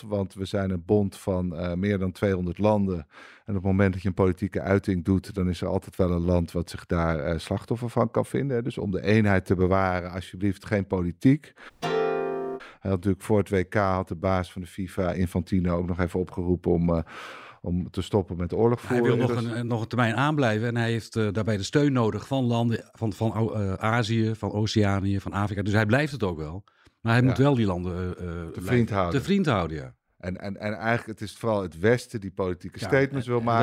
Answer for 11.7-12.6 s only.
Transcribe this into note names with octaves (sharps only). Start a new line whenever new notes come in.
E3 A#3 C4 F4 G4 A4